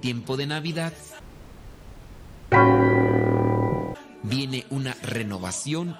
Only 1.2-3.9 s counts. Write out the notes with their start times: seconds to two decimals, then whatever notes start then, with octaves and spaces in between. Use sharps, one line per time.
2.52 D#1 A2 C#4 F4 F#4 G5 B5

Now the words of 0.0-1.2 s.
tiempo de Navidad,